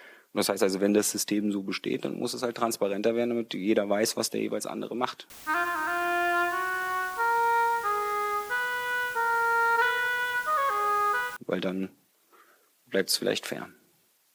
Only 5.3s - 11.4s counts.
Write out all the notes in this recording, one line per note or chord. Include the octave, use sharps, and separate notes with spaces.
D#4
F4
F4
D#4
F4
F#4
A#4
G#4
B4
A#4
A#4
B4
D#5
C#5
G#4
B4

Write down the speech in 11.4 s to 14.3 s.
Weil dann bleibt es vielleicht fair.